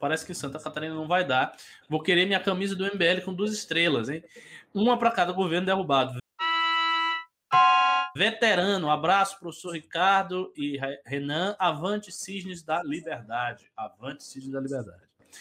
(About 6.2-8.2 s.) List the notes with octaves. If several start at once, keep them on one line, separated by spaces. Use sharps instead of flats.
B5 E6
F#5 G#5 C6 F6